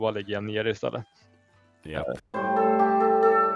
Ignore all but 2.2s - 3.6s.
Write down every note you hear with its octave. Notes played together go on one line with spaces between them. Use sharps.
A2 G3 C5
A4
G4
A4
A4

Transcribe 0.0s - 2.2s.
bara lägga ner det istället. Ja,